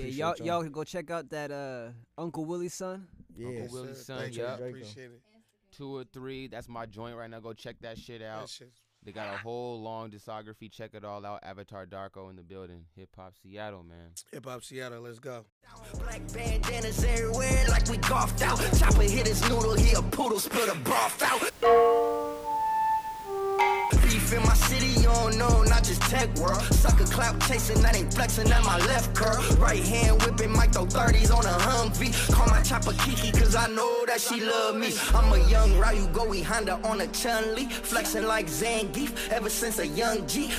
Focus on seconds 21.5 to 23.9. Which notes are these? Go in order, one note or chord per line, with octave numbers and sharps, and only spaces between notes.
D4 A#4 F5 C#6
A5
G4
G#5 A#5 C7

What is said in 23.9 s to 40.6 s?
Beef in my city, you don't know, not just tech world. Sucker clout chasing, that ain't flexing at my left curl. Right hand whipping, mic throw 30s on a Humvee. Call my chopper Kiki, cause I know that she love me. I'm a young Ryu Goey Honda on a Chun Li. Flexing like Zangief ever since a young G.